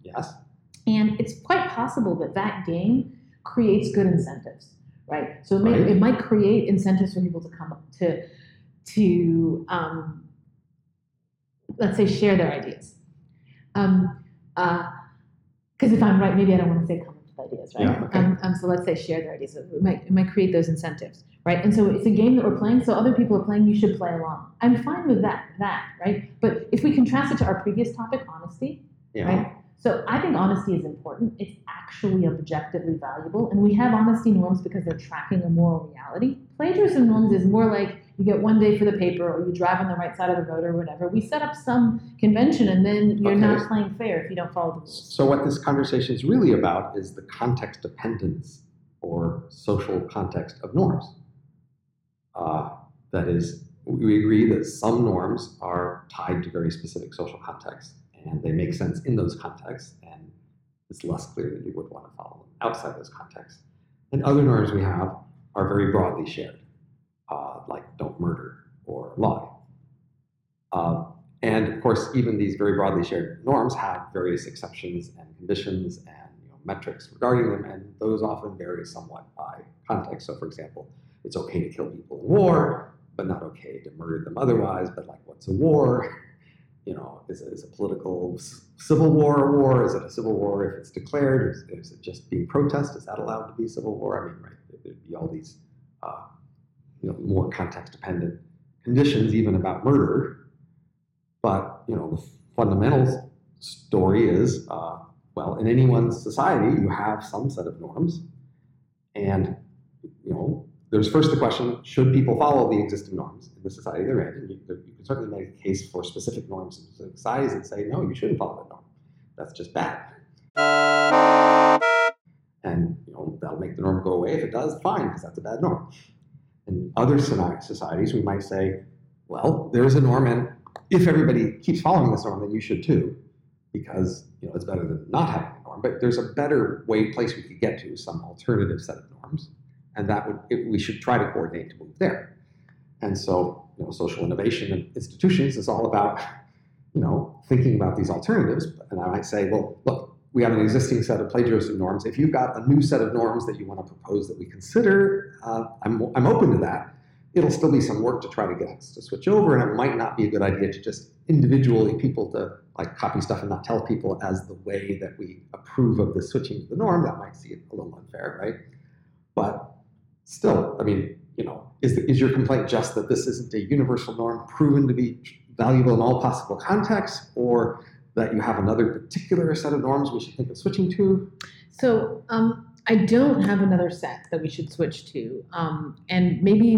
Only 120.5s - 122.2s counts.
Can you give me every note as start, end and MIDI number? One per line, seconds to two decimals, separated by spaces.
120.57 121.10 50
120.57 121.10 76
120.57 121.10 89
121.11 121.76 50
121.11 121.76 60
121.11 121.76 62
121.11 121.76 63
121.81 122.08 70
121.81 122.08 76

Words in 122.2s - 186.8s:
and you know, that'll make the norm go away. If it does, fine, because that's a bad norm. In other soci- societies, we might say, well, there's a norm, and if everybody keeps following this norm, then you should too, because you know it's better than not having a norm. But there's a better way place we could get to, some alternative set of norms, and that would it, we should try to coordinate to move there. And so, you know, social innovation and institutions is all about, you know, thinking about these alternatives. And I might say, well, look, we have an existing set of plagiarism norms. If you've got a new set of norms that you want to propose that we consider, uh, I'm, I'm open to that. It'll still be some work to try to get us to switch over, and it might not be a good idea to just individually people to like copy stuff and not tell people as the way that we approve of the switching to the norm. That might seem a little unfair, right? But still, I mean, you know, is, the, is your complaint just that this isn't a universal norm proven to be valuable in all possible contexts, or that you have another particular set of norms we should think of switching to? So um, I don't have another set that we should switch to, um, and maybe